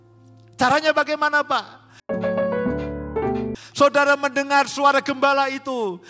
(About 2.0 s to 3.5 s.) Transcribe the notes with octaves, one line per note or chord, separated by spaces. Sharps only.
A2 F#3 A3 C#5
C#5
C#5
B4
D2 D3 A3
A4
B2 A3 G4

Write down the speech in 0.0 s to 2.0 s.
Caranya bagaimana Pak?